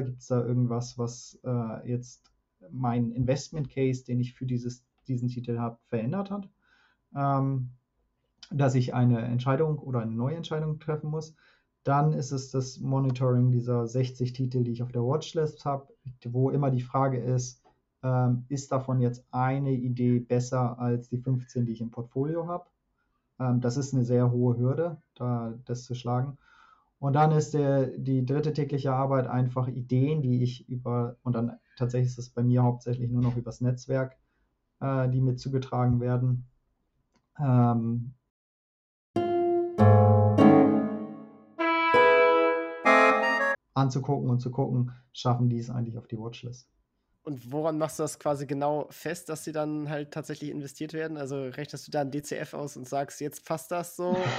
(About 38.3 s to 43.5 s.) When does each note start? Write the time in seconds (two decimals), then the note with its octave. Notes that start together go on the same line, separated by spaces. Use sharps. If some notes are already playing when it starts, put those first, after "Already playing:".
39.16 F4
39.78 G#2 A3
40.38 D#3 G#3 A3 B3 C#4 D#4
41.60 E4
41.94 G#4 B4
42.85 A3 C4 D#5 F5 G#5 D6
43.22 A#5
43.39 C#5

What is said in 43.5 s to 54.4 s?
anzugucken und zu gucken, schaffen die es eigentlich auf die Watchlist. Und woran machst du das quasi genau fest, dass sie dann halt tatsächlich investiert werden? Also rechnest du da ein DCF aus und sagst, jetzt passt das so?